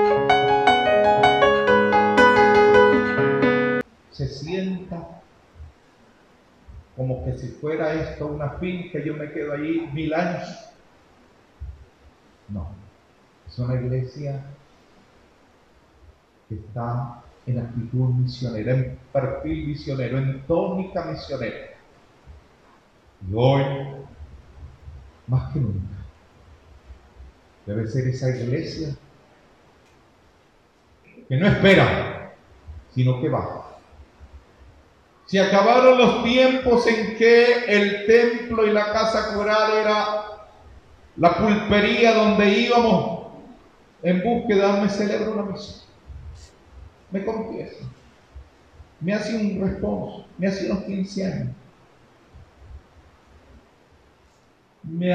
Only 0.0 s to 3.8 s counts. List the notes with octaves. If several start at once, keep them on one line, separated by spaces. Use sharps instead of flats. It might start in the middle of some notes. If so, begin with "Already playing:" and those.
Already playing: G#3 G#4
C#5
C#3
F#5
C#3
G#5
B3 F#5
D#5
G#3
G#5
C#3
F#5
G#3 C#5
G#2 B4
G#2 G#4
B3 B4
G#4
G#3
G#4
G#2
B4
B3
C#3
B3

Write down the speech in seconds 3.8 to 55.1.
se sienta como que si fuera esto una finca, yo me quedo ahí mil años. No, es una iglesia que está en actitud misionera, en perfil misionero, en tónica misionera. Y hoy, más que nunca, debe ser esa iglesia que no espera, sino que va. Se acabaron los tiempos en que el templo y la casa coral era la pulpería donde íbamos en búsqueda, me celebro una misa, me confieso, me hace un responso, me hace unos 15 años, me